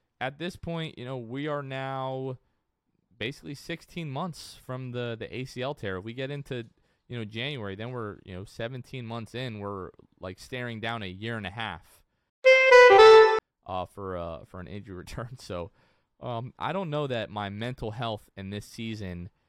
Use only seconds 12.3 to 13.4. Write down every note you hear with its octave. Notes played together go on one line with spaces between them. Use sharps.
C5
B4
G4
A4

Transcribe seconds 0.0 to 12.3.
at this point, you know, we are now basically 16 months from the the ACL tear. If we get into you know January, then we're you know 17 months in. We're like staring down a year and a half